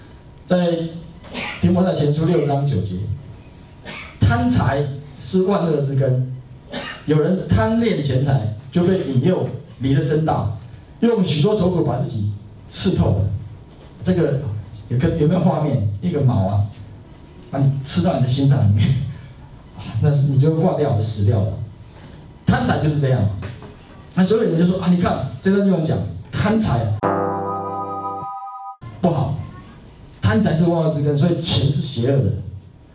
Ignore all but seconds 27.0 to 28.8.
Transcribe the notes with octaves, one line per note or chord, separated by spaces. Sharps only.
G2 E3 F3 G5 B5 D#6